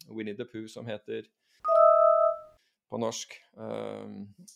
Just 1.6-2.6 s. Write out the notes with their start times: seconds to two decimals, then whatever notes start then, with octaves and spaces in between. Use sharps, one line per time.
1.65 D#6
1.68 E5
1.72 D#5
1.75 E6